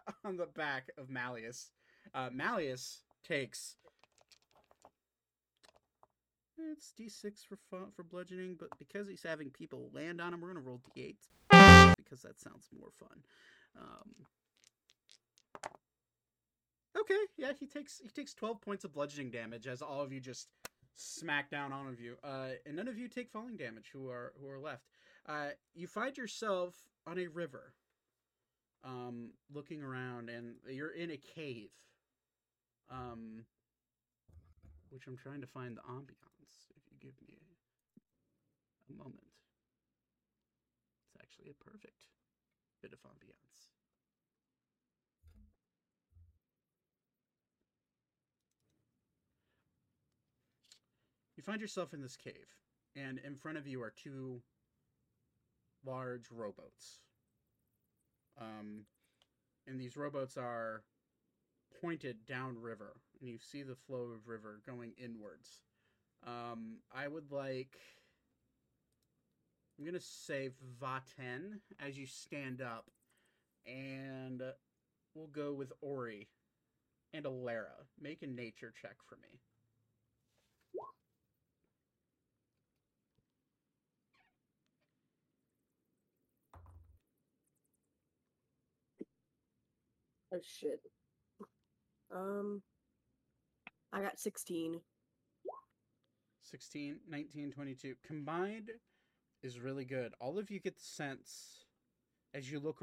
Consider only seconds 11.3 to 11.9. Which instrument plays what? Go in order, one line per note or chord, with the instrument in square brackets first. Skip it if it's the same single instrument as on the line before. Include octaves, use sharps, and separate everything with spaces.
[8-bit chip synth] F3 [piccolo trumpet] G4
[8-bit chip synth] G3
F2 F3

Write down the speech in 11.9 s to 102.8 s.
because that sounds more fun. Um, okay, yeah, he takes he takes 12 points of bludgeoning damage as all of you just smack down on of you. Uh, and none of you take falling damage who are who are left. Uh, you find yourself on a river um looking around and you're in a cave um which i'm trying to find the ambiance if you give me a, a moment. It's actually a perfect bit of ambiance. You find yourself in this cave and in front of you are two large rowboats. Um, and these rowboats are pointed downriver, and you see the flow of river going inwards. Um, I would like. I'm gonna say Vaten as you stand up, and we'll go with Ori and Alara. Make a nature check for me. Oh shit. Um, I got sixteen. 16, 19, 22. Combined is really good. All of you get the sense as you look